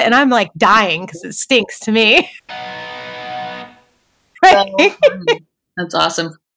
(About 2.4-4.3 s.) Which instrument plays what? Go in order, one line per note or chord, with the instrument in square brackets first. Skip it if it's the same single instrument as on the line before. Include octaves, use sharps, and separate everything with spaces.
[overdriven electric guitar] B3 D#4